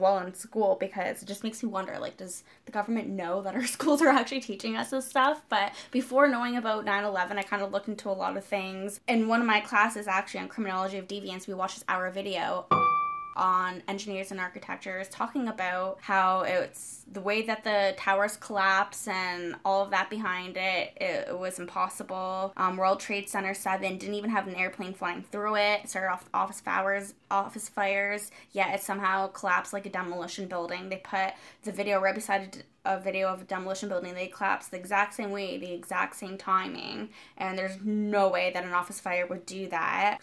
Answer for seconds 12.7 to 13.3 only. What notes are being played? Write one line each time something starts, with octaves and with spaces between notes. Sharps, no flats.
D6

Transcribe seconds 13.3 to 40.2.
on engineers and architectures talking about how it's the way that the towers collapse and all of that behind it. It, it was impossible. Um, World Trade Center 7 didn't even have an airplane flying through it. It started off office hours office fires, yet it somehow collapsed like a demolition building. They put the video right beside a video of a demolition building. They collapsed the exact same way, the exact same timing, and there's no way that an office fire would do that.